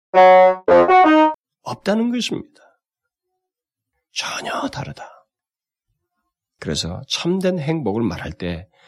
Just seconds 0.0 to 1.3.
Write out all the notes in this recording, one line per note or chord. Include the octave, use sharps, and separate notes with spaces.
F#3
F2
F#4
D#4